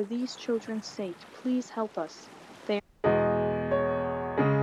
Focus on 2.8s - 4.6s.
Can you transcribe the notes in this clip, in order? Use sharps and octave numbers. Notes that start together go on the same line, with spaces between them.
E2 B2 G#3 D#5
C#5
C#3 G#3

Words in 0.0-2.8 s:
these children's sake, please help us. They